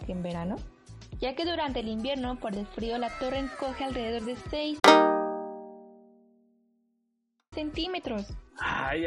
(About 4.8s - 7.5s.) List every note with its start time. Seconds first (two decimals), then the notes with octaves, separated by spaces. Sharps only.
4.84 G3 A#3 D#4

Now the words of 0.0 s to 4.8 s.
que en verano? Ya que durante el invierno, por el frío, la torre encoge alrededor de 6